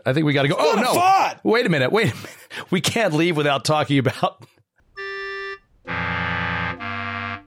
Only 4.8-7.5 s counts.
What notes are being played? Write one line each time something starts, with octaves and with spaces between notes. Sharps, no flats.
G4 A6
F2 A#2 E3 F3
G2 A#3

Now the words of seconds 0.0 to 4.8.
I think we got to go. Oh, no. fun! Wait a minute. Wait a minute. We can't leave without talking about